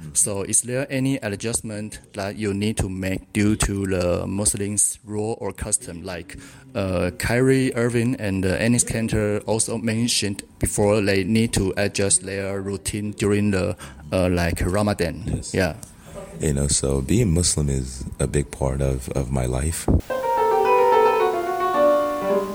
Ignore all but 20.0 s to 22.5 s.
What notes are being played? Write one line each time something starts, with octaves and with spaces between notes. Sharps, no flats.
C5
A#4
A4
G4
B4
A#4
A4
A4
F#4
F4
F#4
F#4
D4
G3
G#3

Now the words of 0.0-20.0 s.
So, is there any adjustment that you need to make due to the Muslims' rule or custom? Like uh, Kyrie Irving and uh, Enes Kanter also mentioned before, they need to adjust their routine during the uh, like Ramadan. Yes. Yeah. You know, so being Muslim is a big part of, of my life.